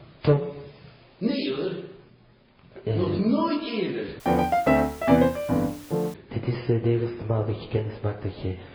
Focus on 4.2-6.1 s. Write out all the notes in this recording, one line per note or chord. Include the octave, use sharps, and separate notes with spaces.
E2 D3 F3 B3 G5
G5
F5
D2 D3 A3 C4 E5
E5
E2 C3 E3 B3 D5
C5
D5
G1 F2 E3 B3
D3 F3 A3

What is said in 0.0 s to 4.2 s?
Tom? Nee hoor, nog nooit eerder.